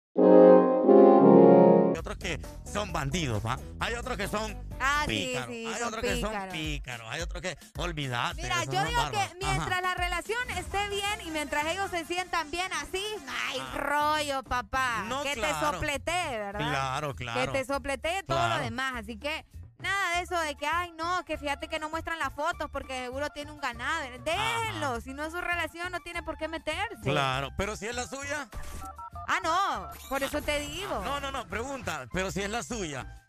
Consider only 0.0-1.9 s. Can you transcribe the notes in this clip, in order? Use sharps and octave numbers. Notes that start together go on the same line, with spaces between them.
F#3 C4 D#4 G#4 A#4 C5
G#3 C4 C#4 F4 G4
C#3 F3 F#3 G#3 C#4 A#4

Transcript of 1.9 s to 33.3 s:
otros que son bandidos, ¿va? Hay otros que son Ah, sí, pícaros. sí, hay son otros que son pícaros. Hay otros que, olvídate. Mira, yo digo bárbaros. que mientras Ajá. la relación esté bien y mientras ellos se sientan bien así, no hay rollo, papá. Ah. No, que te claro. sopletee, ¿verdad? Claro, claro. Que te sopletee todo Claro. lo demás. Así que nada de eso de que, ay, no, que fíjate que no muestran las fotos porque seguro tiene un ganado. Déjenlo. Si no es su relación, no tiene por qué meterse. Claro, pero si es la suya. Ah, no. Por eso te digo. No, no, no, pregunta, pero si es la suya,